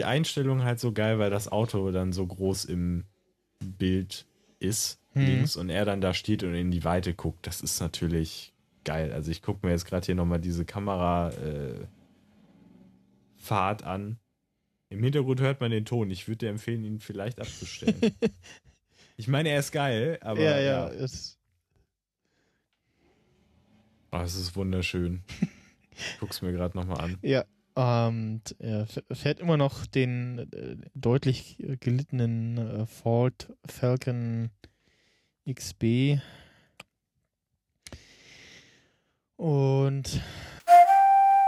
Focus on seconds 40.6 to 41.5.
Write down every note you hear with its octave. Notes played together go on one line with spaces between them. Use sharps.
F5
G5